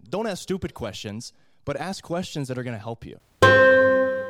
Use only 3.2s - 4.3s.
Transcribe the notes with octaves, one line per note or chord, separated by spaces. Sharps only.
C4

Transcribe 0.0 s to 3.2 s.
Don't ask stupid questions, but ask questions that are going to help you.